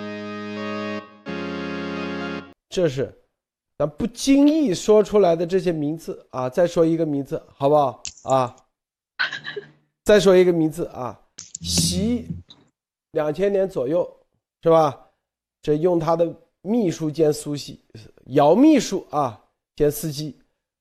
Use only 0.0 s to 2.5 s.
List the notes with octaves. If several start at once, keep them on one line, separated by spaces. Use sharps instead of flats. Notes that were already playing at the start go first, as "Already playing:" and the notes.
Already playing: G#2 G#3 D#4
C#5
F2 F3 G#3 C#4
D#5
F5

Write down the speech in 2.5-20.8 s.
这是咱不经意说出来的这些名字啊。再说一个名字，好不好啊？再说一个名字啊，习，两千年左右，是吧？这用他的秘书兼苏西，姚秘书啊兼司机。